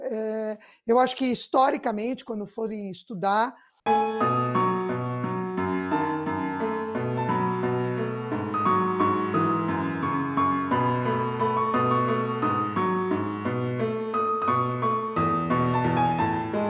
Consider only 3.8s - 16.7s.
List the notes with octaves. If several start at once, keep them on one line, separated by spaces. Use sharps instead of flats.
A3 G#5
B2 D#6
F#3 C#6
B2
F#3
F#2
D#3 A5
F#2
A3
B2
A5
F#3 B5
B2
A3
G#2
D#6
F#3 C#6
G#2 C#6
E3 D#6
F#2
C#3 C#6
F#2 C#6
B2 B5
A3 B5
A3 B5
C#6
B2 D#6
C#6
A3 C#6
G#2 D#6
F#3 C#6
G#2
B2
A3
A3 D#6
D#6
B2 C#6
A3 C#6
E2 D#6
B2 C#6
A5
E2
G#5
A2 A5
G#3